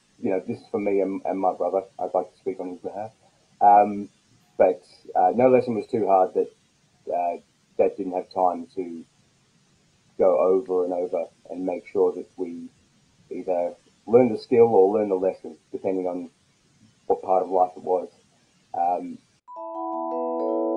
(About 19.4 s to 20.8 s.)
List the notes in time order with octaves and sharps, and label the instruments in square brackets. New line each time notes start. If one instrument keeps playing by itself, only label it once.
[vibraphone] B5
E4 E5 A5
E4 F#5 B5
B3 E5 A5
B3 B4 E5
E4
A4 C#5
E4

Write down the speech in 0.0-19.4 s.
you know, this is for me and, and my brother. I'd like to speak on his behalf. Um, but uh, no lesson was too hard that uh, Dad didn't have time to go over and over and make sure that we either learn the skill or learn the lesson, depending on what part of life it was. Um,